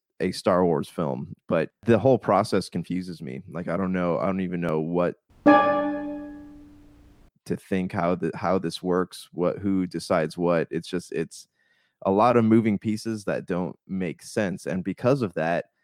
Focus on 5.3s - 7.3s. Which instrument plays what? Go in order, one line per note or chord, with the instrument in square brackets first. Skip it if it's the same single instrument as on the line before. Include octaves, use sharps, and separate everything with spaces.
[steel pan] D4 D5 G#5